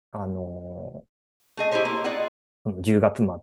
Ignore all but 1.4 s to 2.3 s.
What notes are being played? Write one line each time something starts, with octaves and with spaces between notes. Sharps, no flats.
A3 G#4 D#5
E4 G4 G#4 C5 C#5
A#3 E4
F4 G#4 D5 D#5 F#5